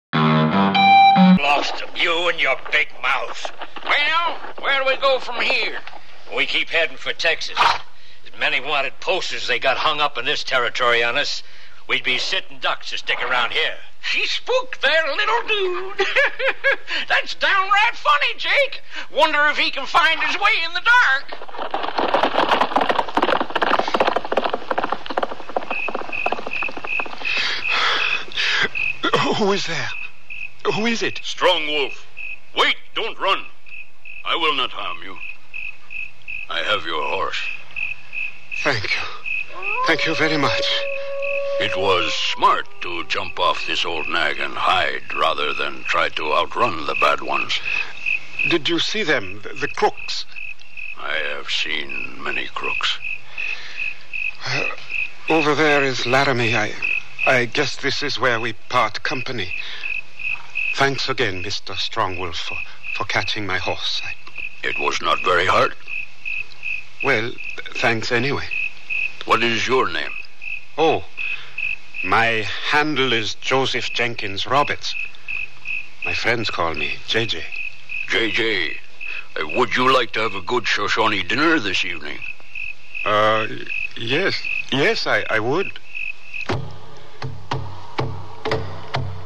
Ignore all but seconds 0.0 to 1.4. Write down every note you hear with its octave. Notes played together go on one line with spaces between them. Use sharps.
D#2
G2
G5
F#3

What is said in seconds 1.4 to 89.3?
lost him. You and your big mouth. Well, where do we go from here? We keep heading for Texas. As many wanted posters they got hung up in this territory on us, we'd be sitting ducks to stick around here. She spooked that little dude. That's downright funny, Jake. Wonder if he can find his way in the dark. Who is there? Who is it? Strong Wolf. Wait, don't run. I will not harm you. I have your horse. Thank you. Thank you very much. It was smart to jump off this old nag and hide rather than try to outrun the bad ones. Did you see them, the, the crooks? I have seen many crooks. Uh, over there is Laramie. I, I guess this is where we part company. Thanks again, Mr. Strongwolf, for, for catching my horse. I... It was not very hard. Well, thanks anyway. What is your name? Oh, my handle is Joseph Jenkins Roberts. My friends call me JJ. JJ, uh, would you like to have a good Shoshone dinner this evening? Uh, yes. Yes, I, I would.